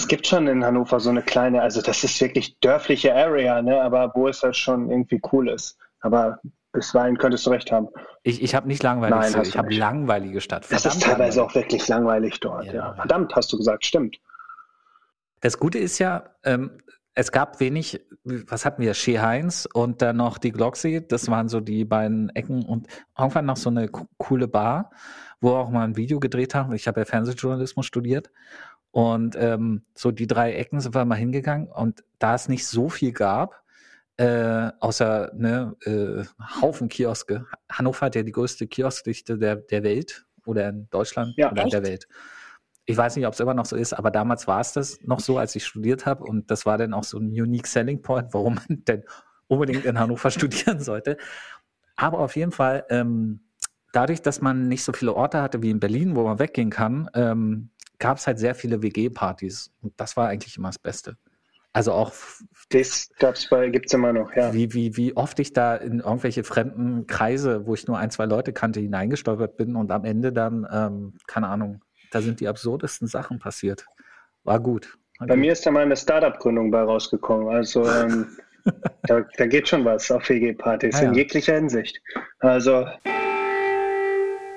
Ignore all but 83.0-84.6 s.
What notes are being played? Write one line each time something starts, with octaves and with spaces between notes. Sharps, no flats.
G4 A4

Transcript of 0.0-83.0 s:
es gibt schon in Hannover so eine kleine, also das ist wirklich dörfliche Area, ne? aber wo es halt schon irgendwie cool ist. Aber bisweilen könntest du recht haben. Ich, ich habe nicht langweilig, Nein, ich habe langweilige Stadt. Verdammt das ist teilweise langweilig. auch wirklich langweilig dort. Ja. ja. Verdammt, hast du gesagt, stimmt. Das Gute ist ja, ähm, es gab wenig, was hatten wir, Shea Heinz und dann noch die Glocksy, das waren so die beiden Ecken und irgendwann noch so eine coole Bar, wo wir auch mal ein Video gedreht haben. Ich habe ja Fernsehjournalismus studiert und ähm, so die drei Ecken sind wir mal hingegangen und da es nicht so viel gab, äh, außer ne, äh, Haufen Kioske. Hannover hat ja die größte Kioskdichte der, der Welt oder in Deutschland ja, oder echt? der Welt ich weiß nicht, ob es immer noch so ist, aber damals war es das noch so, als ich studiert habe. Und das war dann auch so ein Unique Selling Point, warum man denn unbedingt in Hannover studieren sollte. Aber auf jeden Fall, ähm, dadurch, dass man nicht so viele Orte hatte wie in Berlin, wo man weggehen kann, ähm, gab es halt sehr viele WG-Partys. Und das war eigentlich immer das Beste. Also auch. Das gab's bei, gibt's immer noch, ja. Wie, wie, wie oft ich da in irgendwelche fremden Kreise, wo ich nur ein, zwei Leute kannte, hineingestolpert bin und am Ende dann, ähm, keine Ahnung, da sind die absurdesten Sachen passiert. War gut. War bei gut. mir ist da mal eine Startup-Gründung bei rausgekommen. Also ähm, da, da, geht schon was auf WG-Partys ah, ja. in jeglicher Hinsicht. Also